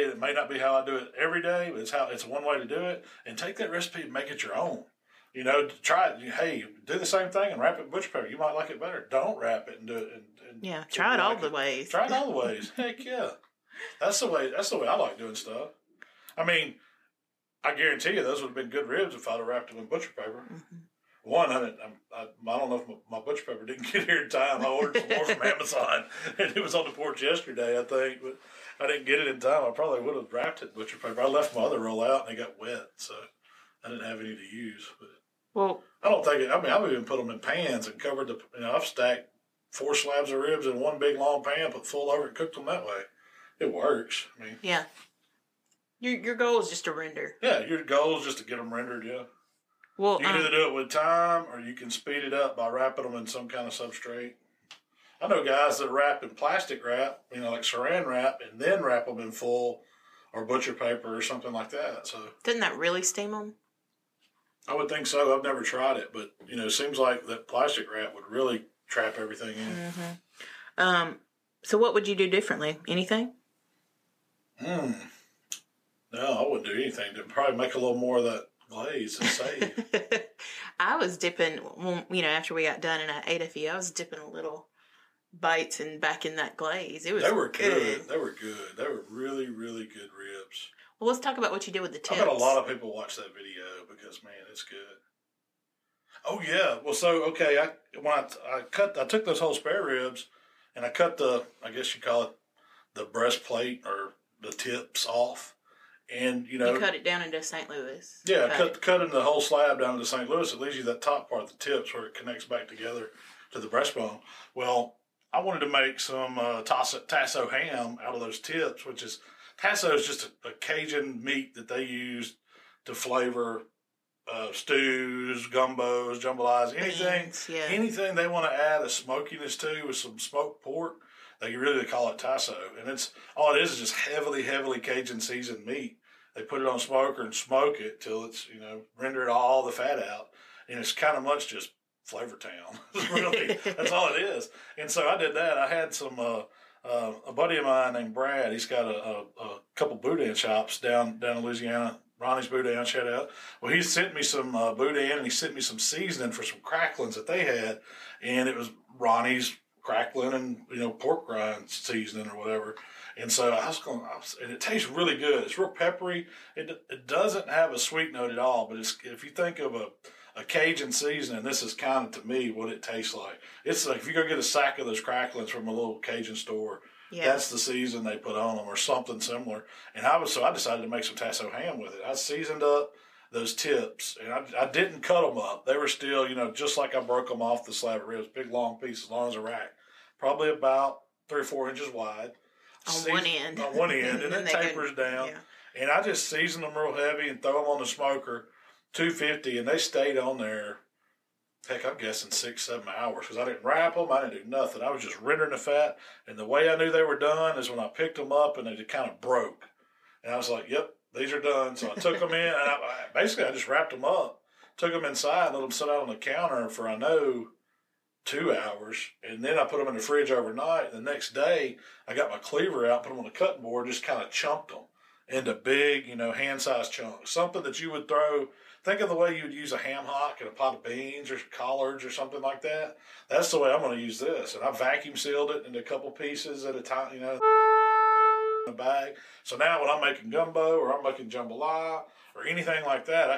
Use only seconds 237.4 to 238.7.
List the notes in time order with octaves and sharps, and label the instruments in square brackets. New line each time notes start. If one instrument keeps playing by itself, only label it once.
[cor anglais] A4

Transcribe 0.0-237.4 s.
It may not be how I do it every day, but it's how it's one way to do it. And take that recipe and make it your own. You know, try it. Hey, do the same thing and wrap it in butcher paper. You might like it better. Don't wrap it and do it. And, and Yeah, try it all like the ways. Try it all the ways. Heck yeah, that's the way. That's the way I like doing stuff. I mean, I guarantee you those would have been good ribs if I'd have wrapped them in butcher paper. Mm-hmm. One, I, I'm- I, I don't know if my, my butcher paper didn't get here in time. I ordered some more from Amazon, and it was on the porch yesterday, I think, but I didn't get it in time. I probably would have wrapped it in butcher paper. I left my other roll out, and they got wet, so I didn't have any to use. But Well, I don't think it. I mean, I've even put them in pans and covered the. You know, I've stacked four slabs of ribs in one big long pan, put full over it, cooked them that way. It works. I mean, yeah. Your your goal is just to render. yeah, your goal is just to get them rendered. Yeah, Well, you can um, either do it with time or you can speed it up by wrapping them in some kind of substrate. I know guys that wrap in plastic wrap, you know, like saran wrap, and then wrap them in full or butcher paper or something like that. So doesn't that really steam them? I would think so. I've never tried it, but you know, it seems like that plastic wrap would really trap everything in. Um. So what would you do differently? Anything? Hmm. No, I wouldn't do anything. To probably make a little more of that glaze and save. I was dipping, you know, after we got done and I ate a few, I was dipping a little bites and back in that glaze. It was they were good. They were good. They were really, really good ribs. Well, let's talk about what you did with the tips. I bet a lot of people watch that video because man, it's good. Oh yeah. Well, so okay, I when I, I cut, I took those whole spare ribs, and I cut the, I guess you call it, the breastplate or the tips off, and you know, you cut it down into St. Louis. Yeah, Okay. cut cutting the whole slab down into St. Louis. It leaves you that top part, the tips, where it connects back together to the breastbone. Well, I wanted to make some uh, tasso, tasso ham out of those tips, which is tasso is just a, a Cajun meat that they use to flavor uh, stews, gumbos, jambalas, anything, Beans, yeah. anything they want to add a smokiness to with some smoked pork. They really call it tasso, and it's all it is is just heavily, heavily Cajun seasoned meat. They put it on smoker and smoke it till it's you know rendered all the fat out, and it's kind of much just flavor town. really, that's all it is. And so I did that. I had some. Uh, uh, a buddy of mine named Brad. He's got a, a, a couple boudin shops down down in Louisiana. Ronnie's Boudin, shout out. Well, he sent me some uh, boudin and he sent me some seasoning for some cracklings that they had, and it was Ronnie's crackling and you know pork rind seasoning or whatever. And so I was going, I was, and it tastes really good. It's real peppery. It it doesn't have a sweet note at all. But it's if you think of a a Cajun seasoning, this is kind of to me what it tastes like. It's like if you go get a sack of those cracklings from a little Cajun store. Yeah. That's the season they put on them, or something similar. And I was so I decided to make some tasso ham with it. I seasoned up those tips, and I, I didn't cut them up. They were still, you know, just like I broke them off the slab of ribs, big long pieces, long as a rack, probably about three or four inches wide. On one end. On one end, and Then it they go- tapers down. yeah. And I just seasoned them real heavy and throw them on the smoker, 250, and they stayed on there. Heck, I'm guessing six, seven hours because I didn't wrap them. I didn't do nothing. I was just rendering the fat. And the way I knew they were done is when I picked them up and they just kind of broke. And I was like, yep, these are done. So I took them in and I, basically I just wrapped them up, took them inside, and let them sit out on the counter for, I know, two hours. And then I put them in the fridge overnight. The next day, I got my cleaver out, put them on the cutting board, just kind of chunked them into big, you know, hand sized chunks. Something that you would throw. Think of the way you would use a ham hock and a pot of beans or collards or something like that. That's the way I'm going to use this. And I vacuum sealed it into a couple pieces at a time, you know, in